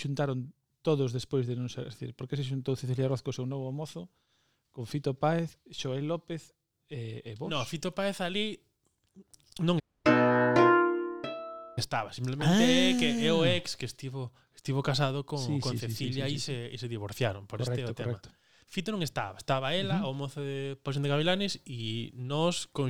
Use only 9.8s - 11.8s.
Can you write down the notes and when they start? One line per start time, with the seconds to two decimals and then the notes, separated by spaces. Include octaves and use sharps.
10.06 B2 D#4 A4 C6
10.56 F4 A#4
11.24 E5